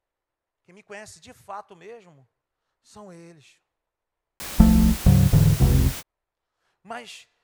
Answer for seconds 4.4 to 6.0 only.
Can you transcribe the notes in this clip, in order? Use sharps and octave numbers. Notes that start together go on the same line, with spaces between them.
D1 B1 F3 A3
D2 G#2 C#3 F#3
D#1 G#2 D3 E3
F1 C#2 C3